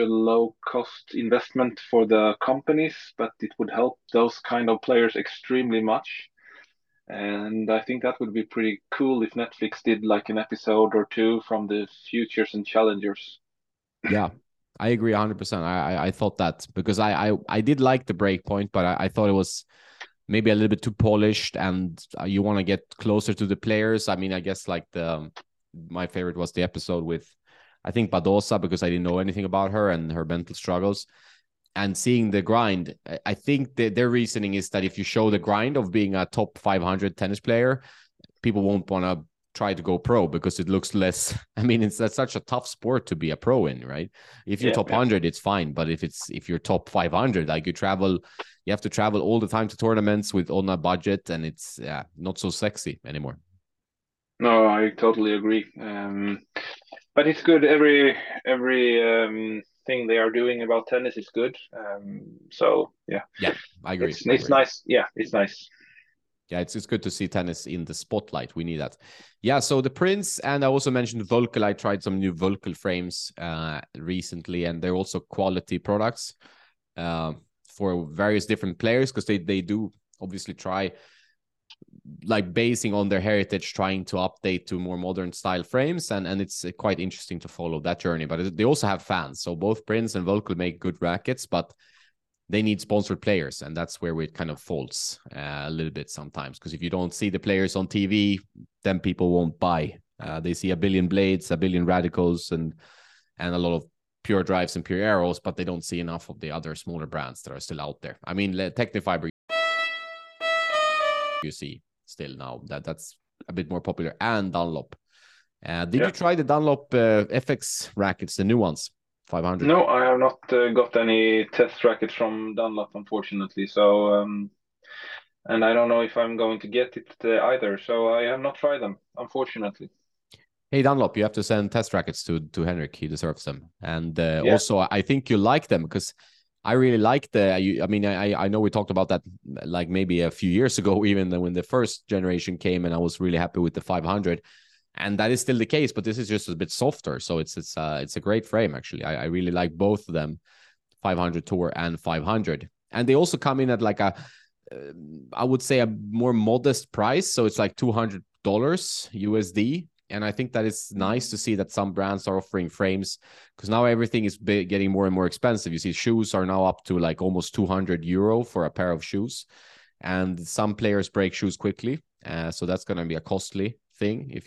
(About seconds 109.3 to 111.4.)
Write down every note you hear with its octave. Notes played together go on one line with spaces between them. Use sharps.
E5
E5
D#5
D5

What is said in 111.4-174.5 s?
you see still now that that's a bit more popular, and Dunlop. Uh, did yeah. you try the Dunlop uh, FX rackets, the new ones, 500? No, I have not uh, got any test rackets from Dunlop, unfortunately. So, um, and I don't know if I'm going to get it uh, either. So I have not tried them, unfortunately. Hey Dunlop, you have to send test rackets to to Henrik. He deserves them. And uh, yeah. also, I think you like them because I really like the. I mean, I I know we talked about that like maybe a few years ago, even when the first generation came, and I was really happy with the 500, and that is still the case. But this is just a bit softer, so it's it's uh it's a great frame actually. I, I really like both of them, 500 Tour and 500, and they also come in at like a, uh, I would say a more modest price, so it's like 200 dollars USD and I think that it's nice to see that some brands are offering frames because now everything is getting more and more expensive. You see, shoes are now up to like almost 200 euro for a pair of shoes, and some players break shoes quickly. Uh, so that's going to be a costly thing if